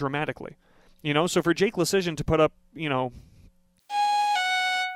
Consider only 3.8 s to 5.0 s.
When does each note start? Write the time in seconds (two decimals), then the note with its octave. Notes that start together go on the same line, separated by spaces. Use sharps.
3.92 G#5
4.35 F#5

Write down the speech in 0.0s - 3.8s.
dramatically. You know, so for Jake Leschyshyn to put up, you know,